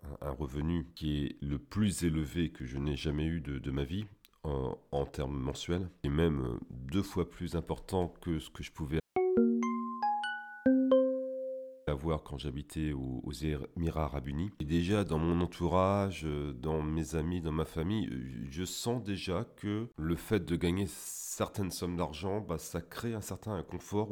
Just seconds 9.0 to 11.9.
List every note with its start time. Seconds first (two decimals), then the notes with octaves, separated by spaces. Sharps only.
9.16 F#4
9.37 A#3
9.63 C6
10.03 G#5
10.24 F#6
10.66 C4
10.91 C5